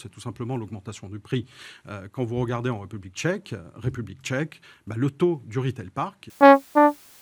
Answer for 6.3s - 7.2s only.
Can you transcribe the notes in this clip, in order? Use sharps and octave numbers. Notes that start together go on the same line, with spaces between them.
C#4
D4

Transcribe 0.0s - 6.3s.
C'est tout simplement l'augmentation du prix. quand vous regardez en République tchèque, République tchèque, bah, le taux du retail park qui